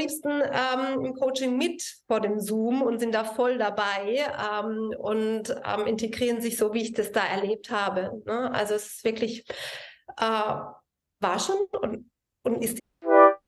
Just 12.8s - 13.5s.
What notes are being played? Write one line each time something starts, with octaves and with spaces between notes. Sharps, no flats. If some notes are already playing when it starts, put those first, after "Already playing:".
E4 G4 B4 D5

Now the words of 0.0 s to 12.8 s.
liebsten ähm, im Coaching mit vor dem Zoom und sind da voll dabei ähm, und ähm, integrieren sich so, wie ich das da erlebt habe. Ne? Also es ist wirklich, äh, war schon und und ist